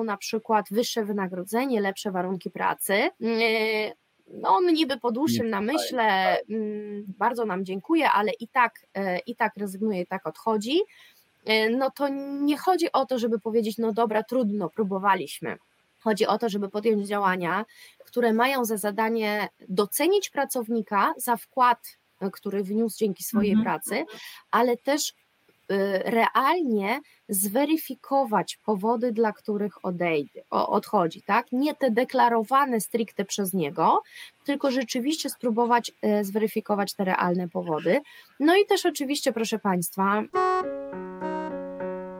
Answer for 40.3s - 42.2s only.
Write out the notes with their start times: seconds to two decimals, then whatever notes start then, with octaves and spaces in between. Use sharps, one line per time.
40.34 F#4 G#4
40.63 C#4
40.93 F#3
41.21 F#3 D#4
41.50 C#4
41.80 F#3